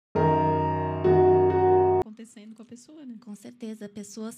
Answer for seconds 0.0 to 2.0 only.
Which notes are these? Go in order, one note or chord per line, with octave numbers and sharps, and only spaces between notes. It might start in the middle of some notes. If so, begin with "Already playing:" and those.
F#2 D#3 A#4
F#2 D#3 F#4
F#4